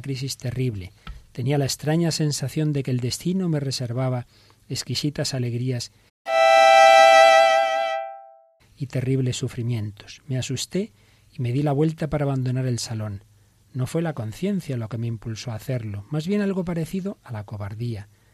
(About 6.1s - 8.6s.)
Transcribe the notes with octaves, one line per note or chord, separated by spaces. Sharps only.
E5 G5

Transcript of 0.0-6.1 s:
crisis terrible. Tenía la extraña sensación de que el destino me reservaba exquisitas alegrías